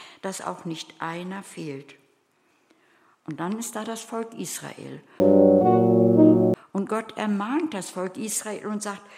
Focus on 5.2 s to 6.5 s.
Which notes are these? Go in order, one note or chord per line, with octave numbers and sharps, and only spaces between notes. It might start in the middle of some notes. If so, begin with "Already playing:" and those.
Already playing: G2 F#3
A#2 F#3 F#4
D#4